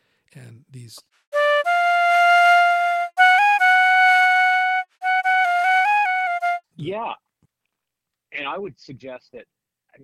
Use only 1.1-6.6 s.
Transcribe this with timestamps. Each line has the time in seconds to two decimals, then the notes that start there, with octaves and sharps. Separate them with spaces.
1.33 D5
1.65 F5
3.18 F#5
3.39 G#5
3.60 F#5
5.03 F#5
5.24 F#5
5.45 F5
5.64 F#5
5.85 G#5
6.05 F#5
6.27 F5
6.41 F5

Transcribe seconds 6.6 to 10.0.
Yeah. And I would suggest that, I